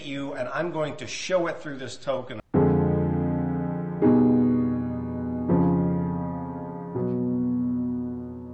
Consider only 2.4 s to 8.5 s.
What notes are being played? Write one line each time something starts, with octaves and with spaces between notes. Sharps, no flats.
F2 D3 F3 G#3
B2 G3 B3 D#4 G#4
F2 C#3 F3
B2 F#3 B3